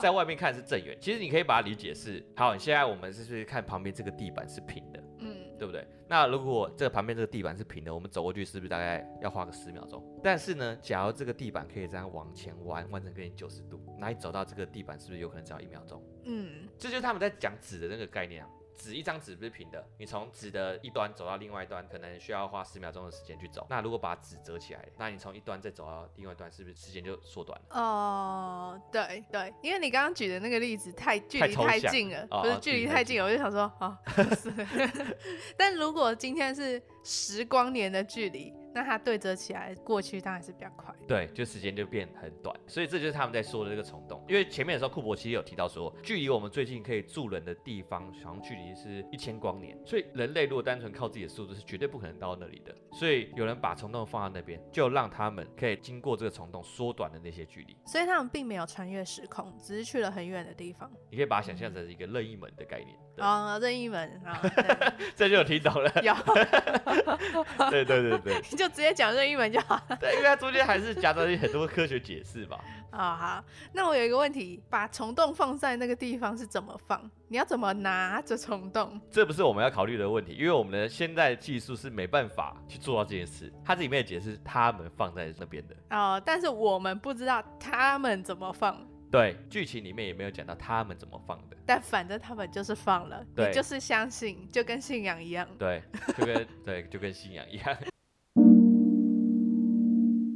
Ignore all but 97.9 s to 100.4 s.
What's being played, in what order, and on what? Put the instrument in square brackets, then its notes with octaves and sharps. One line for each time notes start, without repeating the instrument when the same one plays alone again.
[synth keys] G3 A#3 D4 D#4